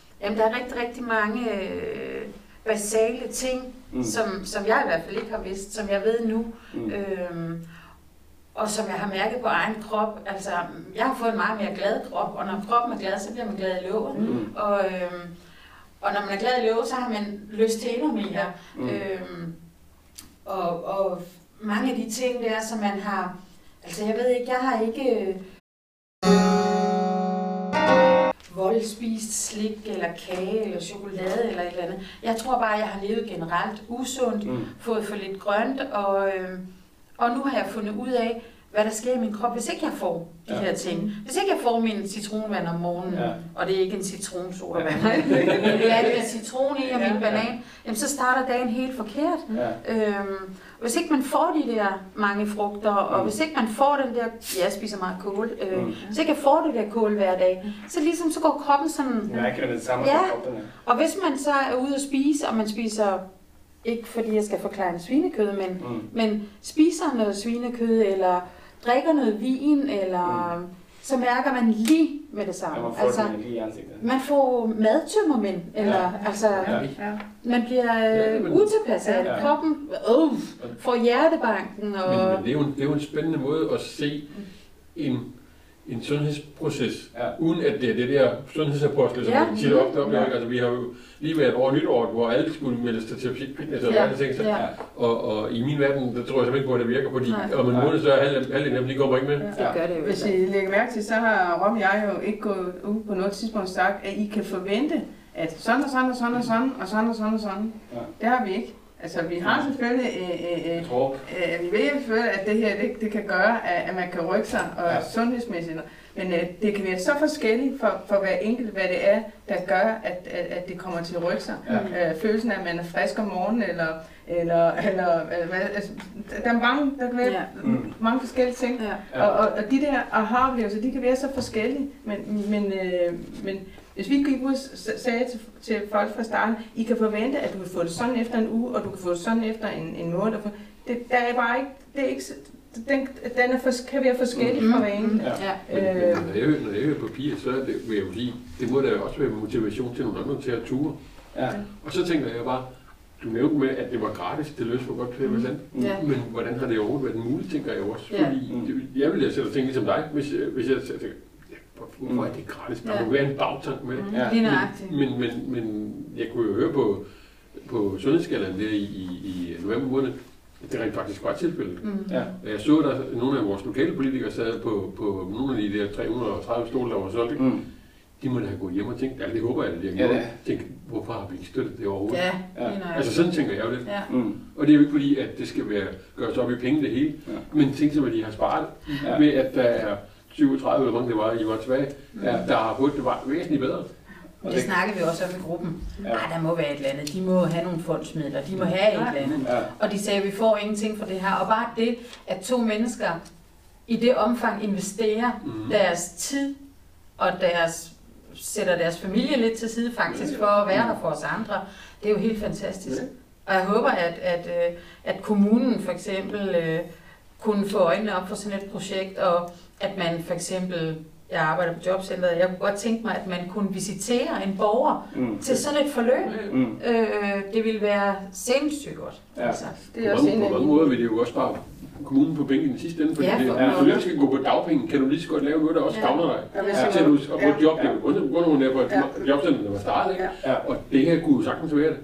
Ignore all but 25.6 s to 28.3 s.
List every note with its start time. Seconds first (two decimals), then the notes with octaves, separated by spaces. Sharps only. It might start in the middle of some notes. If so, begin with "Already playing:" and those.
26.23 F#3 G#3
27.73 D4 D#4 F5
27.86 C4 F#4